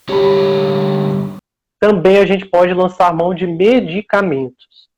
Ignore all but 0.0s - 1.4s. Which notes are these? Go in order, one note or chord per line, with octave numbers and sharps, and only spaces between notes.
D3 G3 G4 C#5 B5